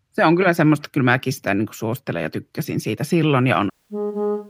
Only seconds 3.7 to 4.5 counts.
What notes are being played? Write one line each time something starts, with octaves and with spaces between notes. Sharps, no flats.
G#3
G#3